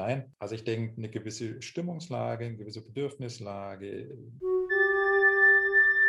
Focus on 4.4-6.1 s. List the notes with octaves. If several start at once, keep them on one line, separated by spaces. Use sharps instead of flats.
F#4
G4 A6